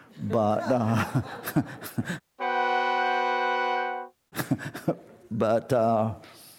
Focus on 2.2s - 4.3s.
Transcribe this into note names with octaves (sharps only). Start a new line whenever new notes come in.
B3 F#4 B4 C5 F#5 G5